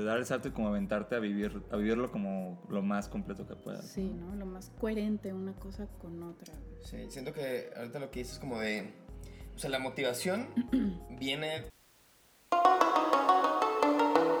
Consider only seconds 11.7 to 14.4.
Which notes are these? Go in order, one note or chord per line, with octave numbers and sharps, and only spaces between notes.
F4
F#4
E4
D#4
C#4
F#4
D#4
A4
D4
A#4
E3